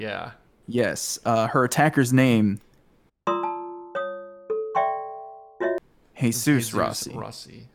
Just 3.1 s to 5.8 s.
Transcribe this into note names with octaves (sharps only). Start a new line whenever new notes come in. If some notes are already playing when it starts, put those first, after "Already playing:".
F4 D5 A#5 C6 D#6 E6
A5
C#5 D#6
A4
D5 E5 G5 C6 C#6
F4 F#4 C#5 D#5 E5